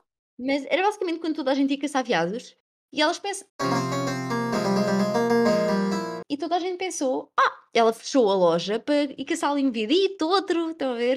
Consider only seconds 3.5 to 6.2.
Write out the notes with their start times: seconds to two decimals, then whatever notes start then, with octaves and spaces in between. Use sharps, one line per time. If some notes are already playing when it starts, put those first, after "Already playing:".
3.60 C3 F3 C#4
3.71 A#3
3.75 C4
3.92 C#4
4.07 C4
4.30 A#3
4.53 C3 F3 G#3
4.65 G3
4.76 G#3
4.87 G3
4.99 G#3
5.14 A#3
5.30 A#3
5.45 A#2 F3 G#3
5.68 G3
5.92 E4